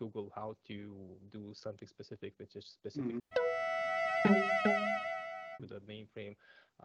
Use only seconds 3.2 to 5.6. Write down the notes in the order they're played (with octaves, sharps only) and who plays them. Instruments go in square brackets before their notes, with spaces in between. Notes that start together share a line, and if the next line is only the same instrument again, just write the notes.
[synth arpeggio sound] B4 [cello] E5 F#5
[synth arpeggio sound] G3 G#3
G#3